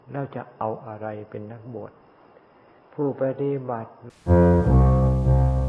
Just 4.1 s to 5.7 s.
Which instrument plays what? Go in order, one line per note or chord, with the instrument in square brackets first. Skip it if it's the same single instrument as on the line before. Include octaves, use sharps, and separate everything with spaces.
[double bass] F2
C2
C2